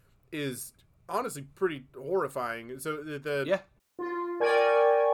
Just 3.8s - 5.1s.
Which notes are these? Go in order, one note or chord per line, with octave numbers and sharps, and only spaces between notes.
F4
A#4 D5 G5 G#5 C#6 G#6